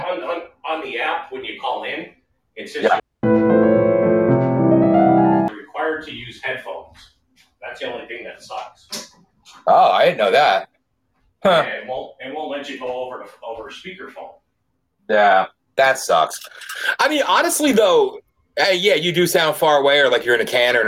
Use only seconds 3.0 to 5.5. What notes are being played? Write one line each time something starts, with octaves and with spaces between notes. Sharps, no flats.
A2 B4
B4
F3 A3 C5
C#5
A2
F3 A3
C3
E3 G3
D#5
C3 E5
F5
F#5
E3 G3
G#5
A5
G#5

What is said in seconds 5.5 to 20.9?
you're required to use headphones. That's the only thing that sucks. oh, I didn't know that. Huh. And it won't it won't let you go over to, over speakerphone. Yeah, that sucks. I mean, honestly, though, hey, yeah, you do sound far away, or like you're in a can or in